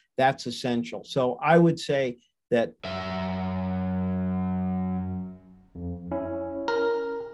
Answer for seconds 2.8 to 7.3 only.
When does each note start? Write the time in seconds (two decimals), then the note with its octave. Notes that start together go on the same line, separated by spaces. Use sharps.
2.85 F#2 E5
5.75 F2
6.11 C#4 E4
6.68 A#4